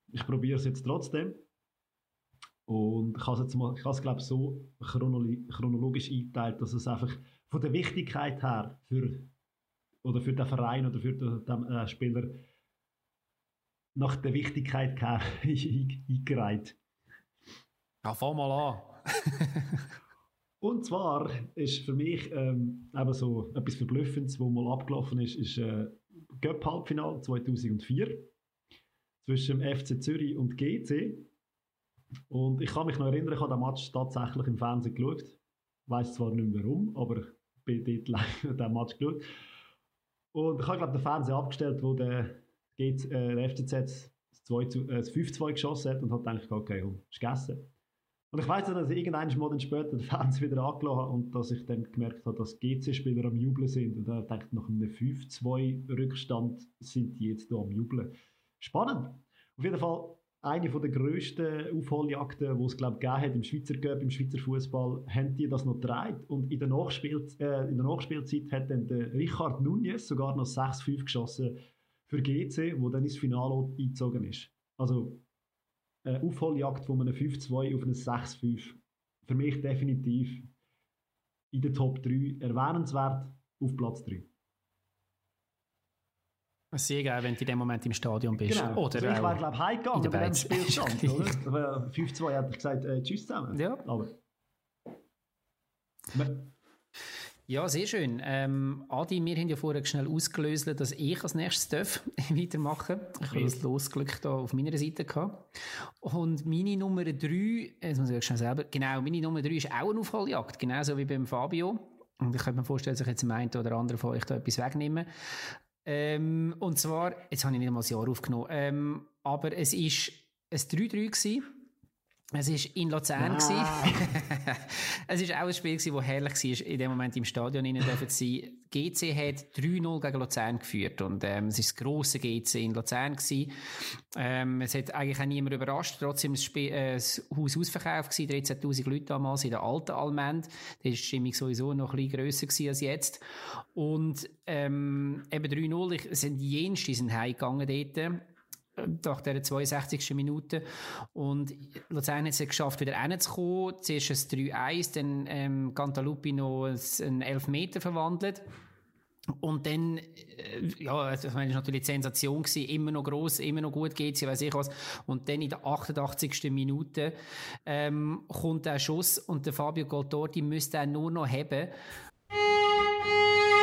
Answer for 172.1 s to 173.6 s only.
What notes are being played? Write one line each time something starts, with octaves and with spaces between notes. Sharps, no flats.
G#4
G#4